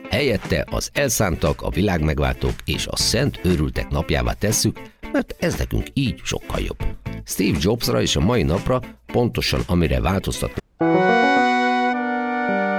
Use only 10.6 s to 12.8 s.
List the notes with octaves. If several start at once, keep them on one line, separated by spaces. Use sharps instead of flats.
E3 F#4 B4 F#5
F#3
A#3
C#4
B3
D4 A#4 D5 F#5
G3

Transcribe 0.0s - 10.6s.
Helyette az elszántak, a világmegváltók és a szent őrültek napjává tesszük, mert ez nekünk így sokkal jobb. Steve Jobsra és a mai napra, pontosan amire változtatni